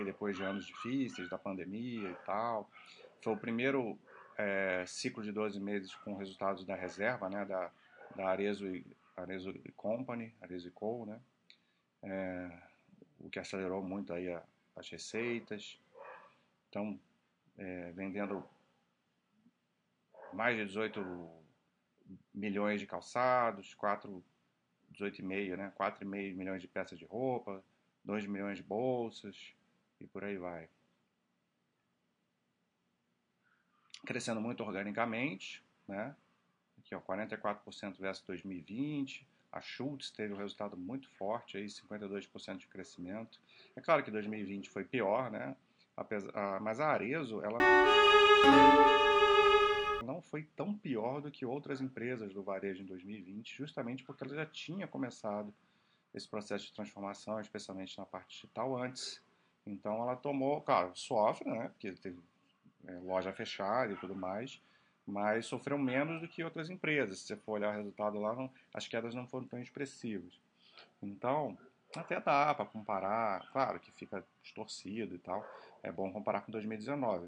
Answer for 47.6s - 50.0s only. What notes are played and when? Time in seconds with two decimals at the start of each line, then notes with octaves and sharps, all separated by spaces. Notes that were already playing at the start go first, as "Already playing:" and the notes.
Already playing: D4 F#4
47.85 G#4
48.44 C#4
48.52 D4 A4
48.85 G#4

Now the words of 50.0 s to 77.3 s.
não foi tão pior do que outras empresas do varejo em 2020, justamente porque ela já tinha começado esse processo de transformação, especialmente na parte digital, antes. Então ela tomou, claro, sofre, né? Porque teve é, loja fechada e tudo mais, mas sofreu menos do que outras empresas. Se você for olhar o resultado lá, não, as quedas não foram tão expressivas. Então, até dá para comparar, claro que fica distorcido e tal, é bom comparar com 2019,